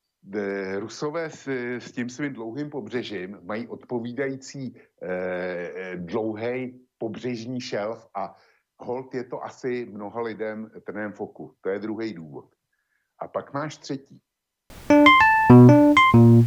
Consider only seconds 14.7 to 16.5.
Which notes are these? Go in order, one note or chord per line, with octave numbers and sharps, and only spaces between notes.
D4
C6
A5
B2
D4
C6
A#2